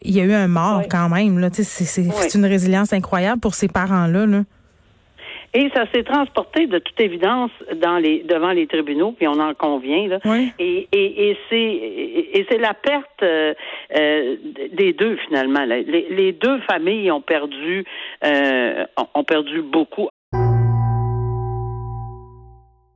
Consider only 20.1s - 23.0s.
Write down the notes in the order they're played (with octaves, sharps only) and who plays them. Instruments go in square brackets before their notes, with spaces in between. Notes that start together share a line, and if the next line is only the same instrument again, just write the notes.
[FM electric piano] A#1 A#2 F#4 G5 B5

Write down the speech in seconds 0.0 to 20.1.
Il y a eu un mort quand même. Là. C'est une résilience incroyable pour ces parents-là. Là. Et ça s'est transporté de toute évidence dans les devant les tribunaux, puis on en convient. Là. Et, et, et c'est et c'est la perte euh, euh, des deux finalement. Les, les, deux familles ont perdu euh, ont perdu beaucoup.